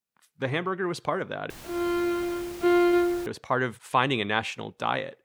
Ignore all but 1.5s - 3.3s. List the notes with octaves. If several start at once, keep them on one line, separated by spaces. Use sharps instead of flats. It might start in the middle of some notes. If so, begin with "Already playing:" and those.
F4
F4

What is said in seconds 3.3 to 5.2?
It was part of finding a national diet.